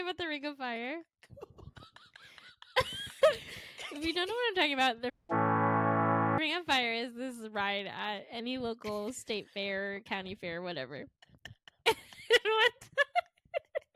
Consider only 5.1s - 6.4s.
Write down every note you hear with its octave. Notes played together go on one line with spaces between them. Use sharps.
A2 E3 A3 C#4